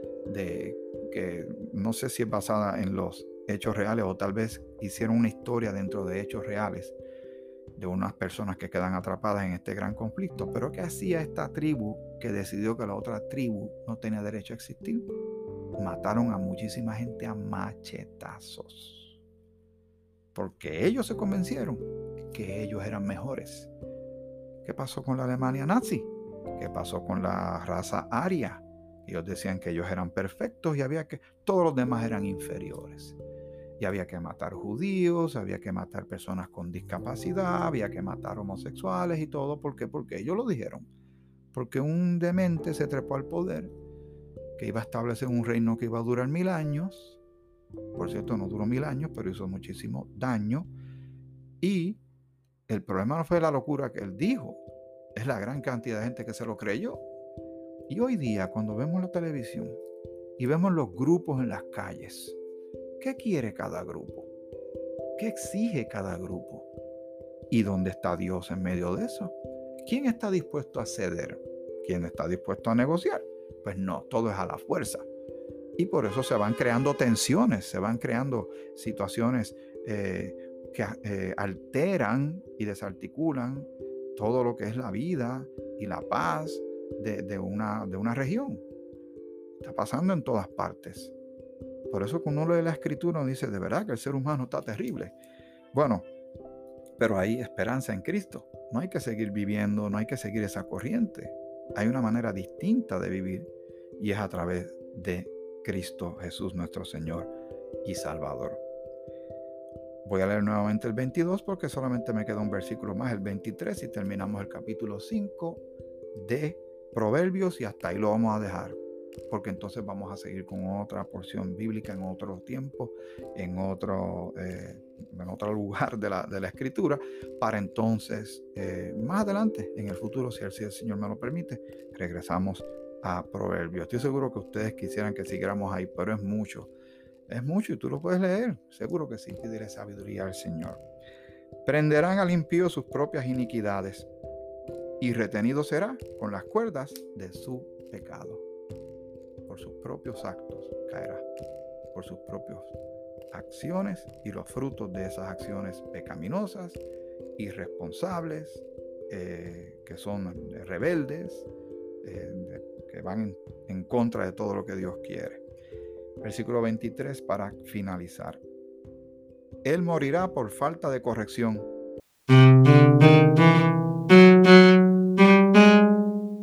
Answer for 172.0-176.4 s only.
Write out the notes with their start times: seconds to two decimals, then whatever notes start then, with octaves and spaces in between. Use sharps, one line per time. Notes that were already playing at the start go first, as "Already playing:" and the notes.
172.29 C3
172.65 D3
173.01 D#3
173.37 E3
174.10 F#3
174.45 F#3
175.18 G3
175.55 G#3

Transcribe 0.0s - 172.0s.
de, que no sé si es basada en los hechos reales o tal vez hicieron una historia dentro de hechos reales de unas personas que quedan atrapadas en este gran conflicto. Pero ¿qué hacía esta tribu que decidió que la otra tribu no tenía derecho a existir? mataron a muchísima gente a machetazos. Porque ellos se convencieron que ellos eran mejores. ¿Qué pasó con la Alemania nazi? ¿Qué pasó con la raza aria? Ellos decían que ellos eran perfectos y había que todos los demás eran inferiores. Y había que matar judíos, había que matar personas con discapacidad, había que matar homosexuales y todo. ¿Por qué? Porque ellos lo dijeron. Porque un demente se trepó al poder, que iba a establecer un reino que iba a durar mil años. Por cierto, no duró mil años, pero hizo muchísimo daño. Y el problema no fue la locura que él dijo, es la gran cantidad de gente que se lo creyó. Y hoy día, cuando vemos la televisión y vemos los grupos en las calles, ¿Qué quiere cada grupo? ¿Qué exige cada grupo? ¿Y dónde está Dios en medio de eso? ¿Quién está dispuesto a ceder? ¿Quién está dispuesto a negociar? Pues no, todo es a la fuerza. Y por eso se van creando tensiones, se van creando situaciones eh, que eh, alteran y desarticulan todo lo que es la vida y la paz de, una, de una región. Está pasando en todas partes. Por eso cuando uno lee la escritura uno dice, de verdad que el ser humano está terrible. Bueno, pero hay esperanza en Cristo. No hay que seguir viviendo, no hay que seguir esa corriente. Hay una manera distinta de vivir y es a través de Cristo Jesús nuestro Señor y Salvador. Voy a leer nuevamente el 22 porque solamente me queda un versículo más, el 23, y terminamos el capítulo 5 de Proverbios y hasta ahí lo vamos a dejar porque entonces vamos a seguir con otra porción bíblica en otro tiempo, en otro, eh, en otro lugar de la, de la, escritura, para entonces, eh, más adelante, en el futuro, si el, si el Señor me lo permite, regresamos a Proverbios. Estoy seguro que ustedes quisieran que siguiéramos ahí, pero es mucho, es mucho y tú lo puedes leer, seguro que sí, pediré sabiduría al Señor. Prenderán al impío sus propias iniquidades y retenido será con las cuerdas de su pecado por sus propios actos caerá, por sus propias acciones y los frutos de esas acciones pecaminosas, irresponsables, eh, que son rebeldes, eh, que van en contra de todo lo que Dios quiere. Versículo 23 para finalizar. Él morirá por falta de corrección